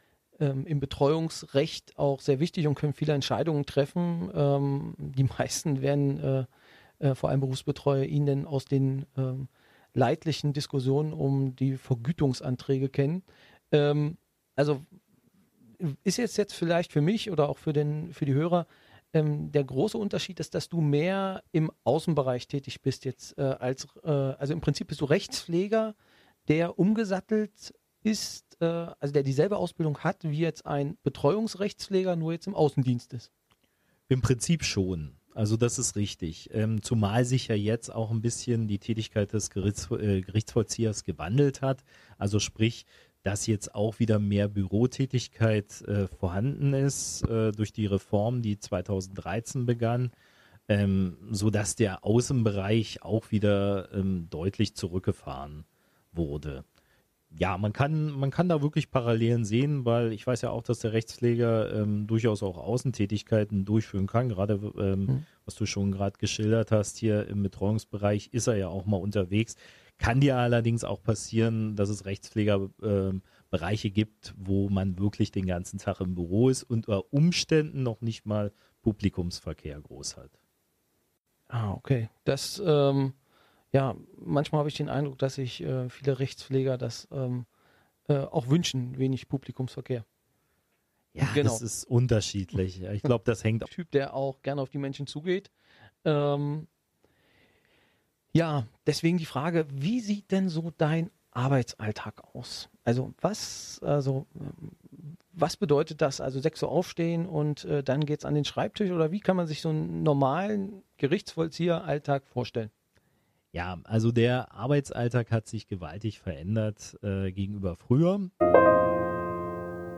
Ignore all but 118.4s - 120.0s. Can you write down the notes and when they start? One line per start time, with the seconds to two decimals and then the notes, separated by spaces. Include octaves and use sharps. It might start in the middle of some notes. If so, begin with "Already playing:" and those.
Already playing: F2 F3 D#5 F5
118.54 C5
118.66 D#5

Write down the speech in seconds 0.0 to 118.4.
ähm, im Betreuungsrecht auch sehr wichtig und können viele Entscheidungen treffen. Ähm, die meisten werden, äh, äh, vor allem Berufsbetreuer, Ihnen aus den ähm, leidlichen Diskussionen um die Vergütungsanträge kennen. Ähm, also ist jetzt jetzt vielleicht für mich oder auch für den für die Hörer ähm, der große Unterschied ist, dass du mehr im Außenbereich tätig bist jetzt äh, als äh, also im Prinzip bist du Rechtspfleger, der umgesattelt ist, äh, also der dieselbe Ausbildung hat wie jetzt ein Betreuungsrechtspfleger, nur jetzt im Außendienst ist. Im Prinzip schon. Also das ist richtig. Ähm, zumal sich ja jetzt auch ein bisschen die Tätigkeit des Gerichts, äh, Gerichtsvollziehers gewandelt hat. Also sprich, dass jetzt auch wieder mehr Bürotätigkeit äh, vorhanden ist äh, durch die Reform, die 2013 begann, ähm, so dass der Außenbereich auch wieder ähm, deutlich zurückgefahren wurde ja, man kann, man kann da wirklich Parallelen sehen, weil ich weiß ja auch, dass der Rechtspfleger ähm, durchaus auch Außentätigkeiten durchführen kann. Gerade ähm, mhm. was du schon gerade geschildert hast hier im Betreuungsbereich, ist er ja auch mal unterwegs. Kann dir allerdings auch passieren, dass es Rechtspflegerbereiche ähm, gibt, wo man wirklich den ganzen Tag im Büro ist und unter Umständen noch nicht mal Publikumsverkehr groß hat. Ah, okay. Das ähm, ja, manchmal habe ich den Eindruck, dass sich äh, viele Rechtspfleger das ähm, äh, auch wünschen, wenig Publikumsverkehr. Ja, genau. das ist unterschiedlich. Ich glaube, das hängt. Typ, der auch gerne auf die Menschen zugeht. Ähm, ja, deswegen die Frage, wie sieht denn so dein Arbeitsalltag aus? Also was, also was bedeutet das? Also 6 Uhr aufstehen und äh, dann geht's an den Schreibtisch oder wie kann man sich so einen normalen Gerichtsvollzieheralltag vorstellen? Ja, also der Arbeitsalltag hat sich gewaltig verändert äh, gegenüber früher.